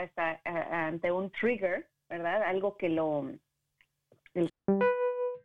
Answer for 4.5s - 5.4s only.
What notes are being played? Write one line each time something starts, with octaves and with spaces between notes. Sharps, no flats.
G3
B4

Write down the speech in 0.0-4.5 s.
esta, eh, ante un trigger, ¿verdad? Algo que lo, el